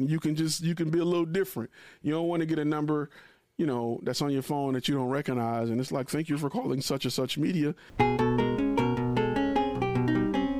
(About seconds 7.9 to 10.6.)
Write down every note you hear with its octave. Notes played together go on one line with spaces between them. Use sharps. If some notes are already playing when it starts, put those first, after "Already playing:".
B2 G#4
B2 A4
G#3 A#4
C#4
B2 A#4
B2
G#3 A4
C#4
C4 G#4
B1
G4
B2
D#4
G3
C4 C#4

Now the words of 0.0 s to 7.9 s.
And you can just you can be a little different. You don't want to get a number you know, that's on your phone that you don't recognize. And it's like, thank you for calling such and such media.